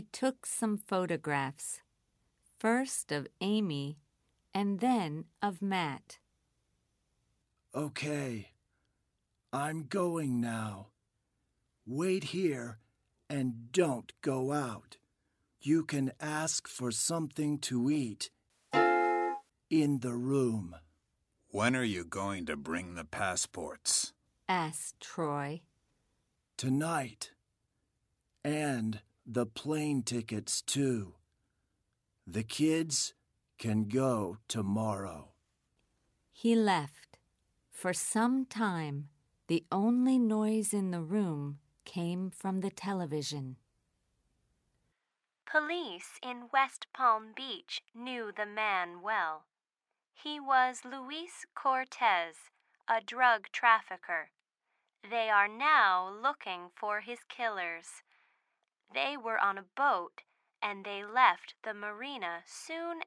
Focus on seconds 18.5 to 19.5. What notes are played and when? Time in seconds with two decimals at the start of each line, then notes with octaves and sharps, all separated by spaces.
18.73 C4 F4 A4 G#5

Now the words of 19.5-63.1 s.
in the room. When are you going to bring the passports? asked Troy. Tonight. And the plane tickets, too. The kids can go tomorrow. He left. For some time, the only noise in the room came from the television. Police in West Palm Beach knew the man well. He was Luis Cortez, a drug trafficker. They are now looking for his killers. They were on a boat and they left the marina soon